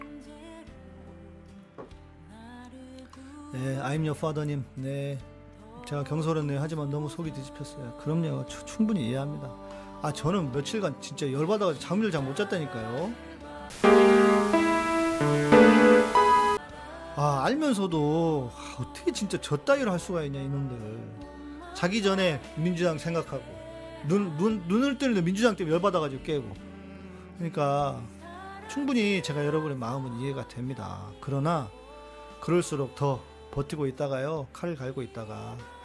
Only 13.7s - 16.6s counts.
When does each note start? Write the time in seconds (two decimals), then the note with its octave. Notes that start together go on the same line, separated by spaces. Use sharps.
13.84 G#3 A#3 G4
14.53 E4
15.21 D3
15.52 A3 A#3 D4 G#4 B4
16.15 G#4 B5